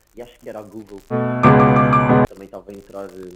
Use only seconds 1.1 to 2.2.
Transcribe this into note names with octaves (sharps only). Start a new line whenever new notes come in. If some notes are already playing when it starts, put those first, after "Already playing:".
Already playing: B2 A3
C#2 B2 G#3 B3 D6
D6
D6
D6
B2 G#3 B3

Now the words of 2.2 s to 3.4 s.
também estava a entrar eh,